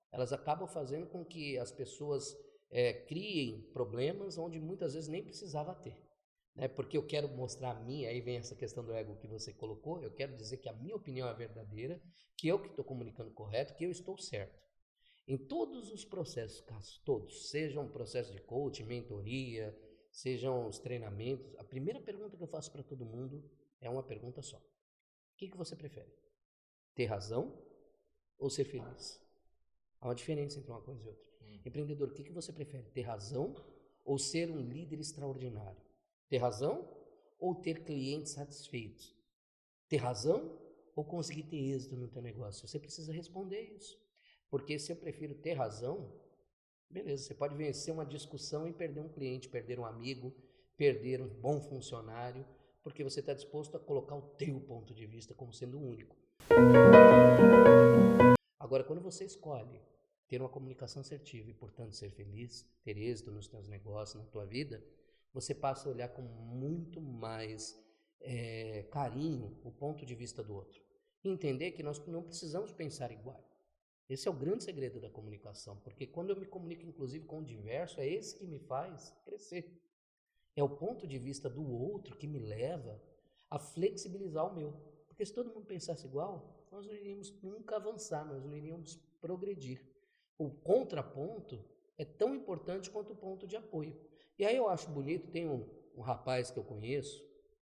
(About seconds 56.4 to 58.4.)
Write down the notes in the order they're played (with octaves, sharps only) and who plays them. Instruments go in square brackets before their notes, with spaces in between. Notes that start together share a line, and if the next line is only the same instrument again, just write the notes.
[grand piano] A#4
[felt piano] B2 [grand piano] B4
[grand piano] A#4 C#5
[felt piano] G3 A#3
[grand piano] B4 D#5
[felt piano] B2 [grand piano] B4 D#5
[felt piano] G3 A#3 [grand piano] A#4
[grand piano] B4
[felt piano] B2 [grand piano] A#4 C#5
[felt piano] G3 A#3
[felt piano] B2 [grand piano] B4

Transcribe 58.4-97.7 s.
Agora, quando você escolhe ter uma comunicação assertiva e, portanto, ser feliz, ter êxito nos teus negócios, na tua vida, você passa a olhar com muito mais é, carinho o ponto de vista do outro. E entender que nós não precisamos pensar igual. Esse é o grande segredo da comunicação, porque quando eu me comunico, inclusive, com o diverso, é esse que me faz crescer. É o ponto de vista do outro que me leva a flexibilizar o meu. Porque se todo mundo pensasse igual, nós não iríamos nunca avançar, nós não iríamos progredir o contraponto é tão importante quanto o ponto de apoio. E aí eu acho bonito, tem um, um rapaz que eu conheço,